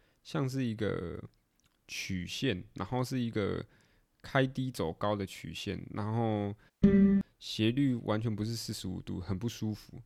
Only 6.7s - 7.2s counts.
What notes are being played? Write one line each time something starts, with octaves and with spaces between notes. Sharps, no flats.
G3